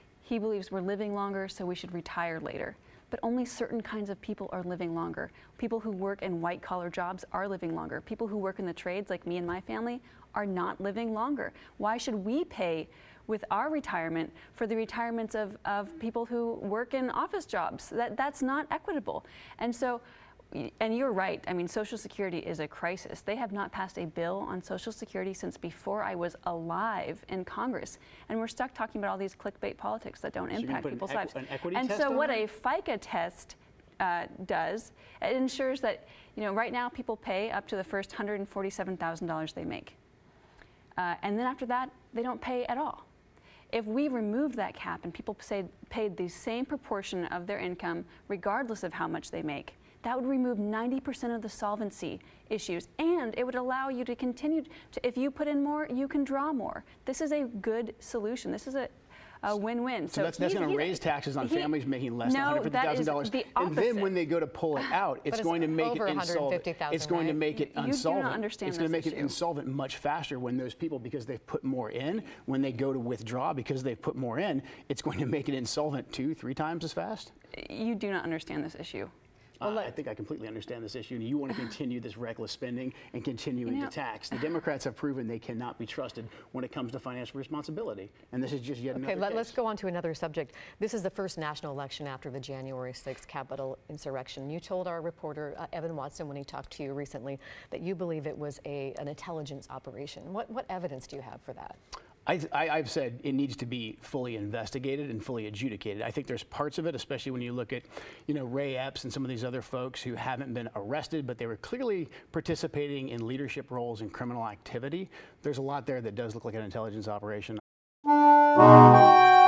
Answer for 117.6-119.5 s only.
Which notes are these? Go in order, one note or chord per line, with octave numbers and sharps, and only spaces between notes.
D4
B2 G#3 D#4 F#4
F#4 G5